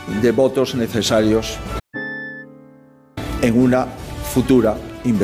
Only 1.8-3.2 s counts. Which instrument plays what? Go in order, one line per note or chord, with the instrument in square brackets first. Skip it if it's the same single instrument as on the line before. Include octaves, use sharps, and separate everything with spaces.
[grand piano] D3 A3 C4 G#4 [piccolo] A6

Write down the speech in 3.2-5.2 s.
en una futura